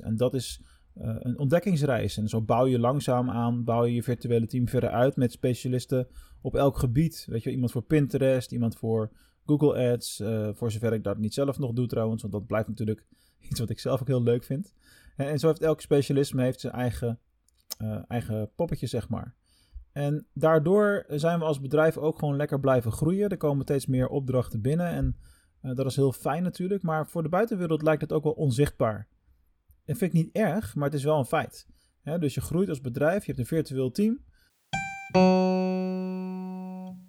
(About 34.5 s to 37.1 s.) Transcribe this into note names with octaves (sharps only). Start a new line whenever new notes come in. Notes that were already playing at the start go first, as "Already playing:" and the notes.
G5
F#3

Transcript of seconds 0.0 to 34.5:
En dat is uh, een ontdekkingsreis. En zo bouw je langzaam aan, bouw je je virtuele team verder uit met specialisten op elk gebied. Weet je, iemand voor Pinterest, iemand voor Google Ads. Uh, voor zover ik dat niet zelf nog doe trouwens, want dat blijft natuurlijk iets wat ik zelf ook heel leuk vind. En, en zo heeft elke specialisme heeft zijn eigen, uh, eigen poppetje, zeg maar. En daardoor zijn we als bedrijf ook gewoon lekker blijven groeien. Er komen steeds meer opdrachten binnen en uh, dat is heel fijn natuurlijk. Maar voor de buitenwereld lijkt het ook wel onzichtbaar. Dat vind ik niet erg, maar het is wel een feit. dus je groeit als bedrijf, je hebt een virtueel team.